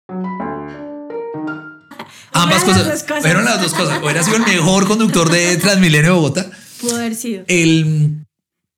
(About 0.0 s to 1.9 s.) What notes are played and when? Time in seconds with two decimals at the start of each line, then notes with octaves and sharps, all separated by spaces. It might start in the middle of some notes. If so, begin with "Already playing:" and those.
0.09 F#3
0.24 B5
0.40 D2
0.74 D4
1.10 A#4
1.34 D#3
1.47 F6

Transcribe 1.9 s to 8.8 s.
ambas las cosas. dos cosas. Fueron las dos cosas. Hubiera sido el mejor conductor de Transmilenio de Bogotá. Pudo haber sido. El,